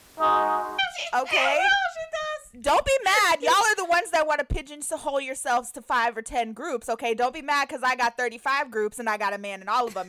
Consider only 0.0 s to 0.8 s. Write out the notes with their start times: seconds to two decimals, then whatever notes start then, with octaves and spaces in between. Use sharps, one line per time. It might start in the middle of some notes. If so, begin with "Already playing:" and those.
0.18 G#3 D#4 F#4 D#5